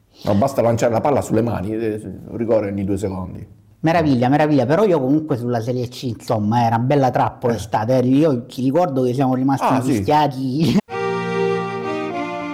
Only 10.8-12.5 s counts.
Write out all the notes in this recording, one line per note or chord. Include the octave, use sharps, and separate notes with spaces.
A#2 F3 G4 A#4
D#4 G4
D4 F4